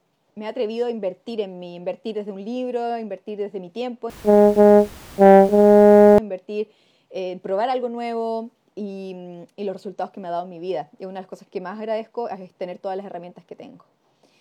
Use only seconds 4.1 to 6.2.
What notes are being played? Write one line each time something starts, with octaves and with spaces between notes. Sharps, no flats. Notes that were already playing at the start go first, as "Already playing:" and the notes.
G#3
G#3
G3
G#3